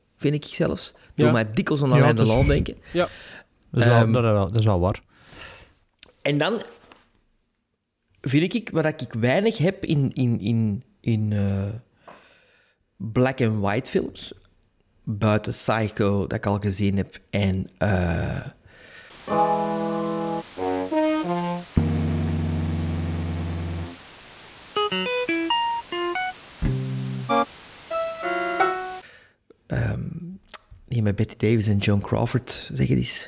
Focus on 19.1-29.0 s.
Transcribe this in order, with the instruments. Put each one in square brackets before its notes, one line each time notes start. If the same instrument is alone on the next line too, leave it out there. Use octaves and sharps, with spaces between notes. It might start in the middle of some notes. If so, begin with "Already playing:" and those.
[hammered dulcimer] E3 G#3 D5
[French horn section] F#2
D#4
F3
[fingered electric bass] F2 D#3 A#3
[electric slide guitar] G#4
F#3
B4
E4
A#5
F4
F#5
[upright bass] C3 G3
[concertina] A#3 C#4 D6
[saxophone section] E5
F#3 E4 F4
[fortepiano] F#4 F#5 E6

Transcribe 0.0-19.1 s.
vind ik zelfs. Doe Ja. mij dikwijls aan Ja, Alain dat is- Delon denken. Ja. Dat is, wel, Ehm, dat, is wel, dat is wel waar. En dan vind ik, wat ik weinig heb in, in, in, in eh, black and white films, buiten Psycho, dat ik al gezien heb, en eh